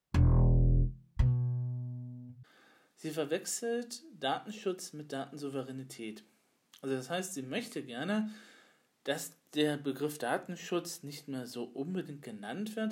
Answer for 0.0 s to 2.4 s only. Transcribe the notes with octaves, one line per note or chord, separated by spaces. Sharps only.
E1
B2